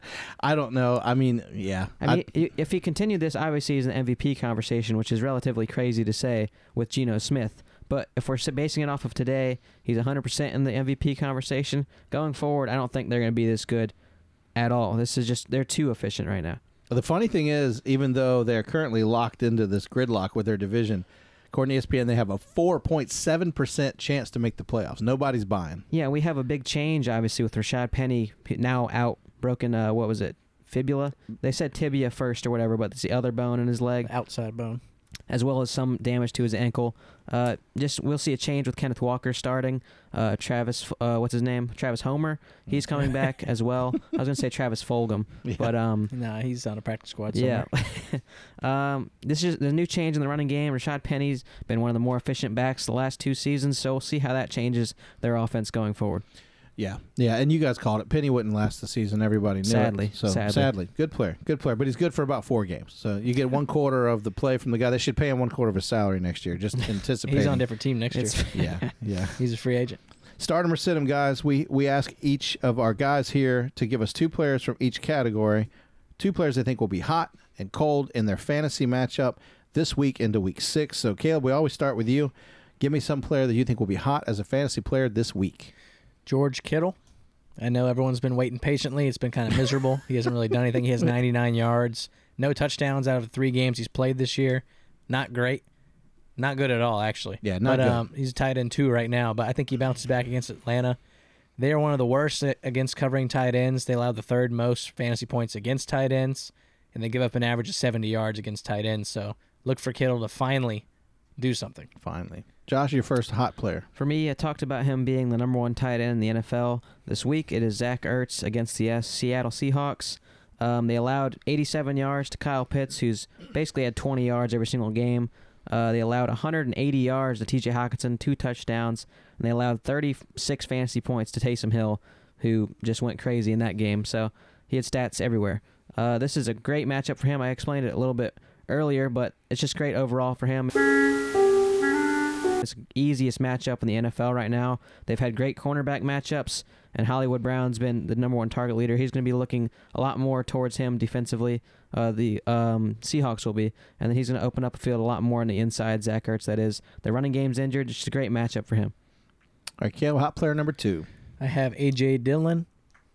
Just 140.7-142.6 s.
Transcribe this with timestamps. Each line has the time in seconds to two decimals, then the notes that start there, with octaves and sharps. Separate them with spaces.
140.75 C#4 G#4
141.34 G4
141.81 C#4
141.93 D4
142.44 F#4